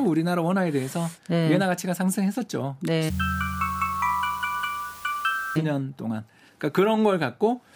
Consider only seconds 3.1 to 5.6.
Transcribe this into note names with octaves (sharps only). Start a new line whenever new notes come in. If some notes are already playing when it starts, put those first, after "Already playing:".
Already playing: E2 C#3 F#3
E6 G6
D6 F#6
C#6 E6
C#6 E6
B5 D6
D6 F#6
D6 F#6
D6 F#6
D6 F#6
E6 G6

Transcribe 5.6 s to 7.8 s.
수년 동안. 그러니까 그런 걸 갖고